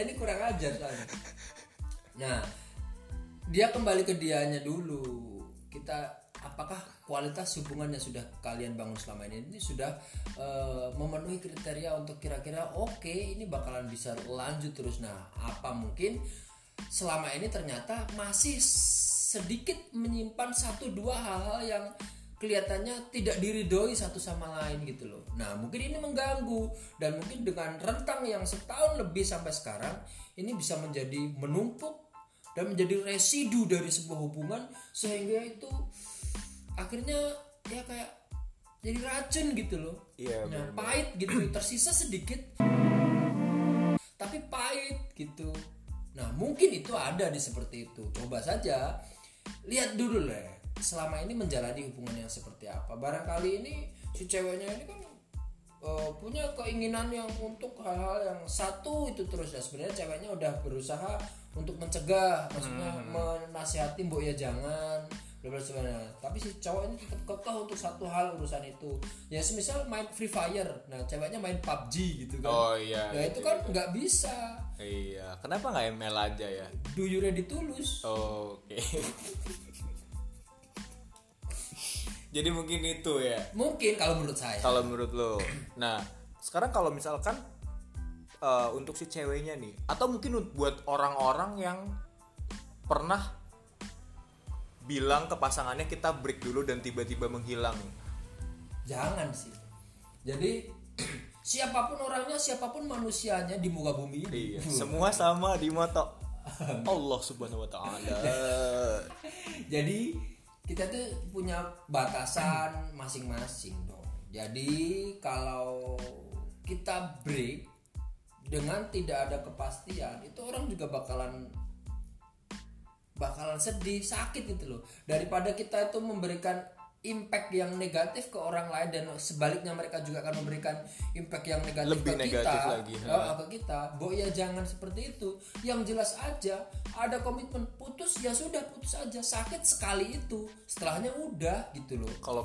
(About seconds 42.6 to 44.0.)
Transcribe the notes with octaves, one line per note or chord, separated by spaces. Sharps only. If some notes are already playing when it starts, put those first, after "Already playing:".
Already playing: C3 D#3 G#3 B3 E4
F3 A#3 D4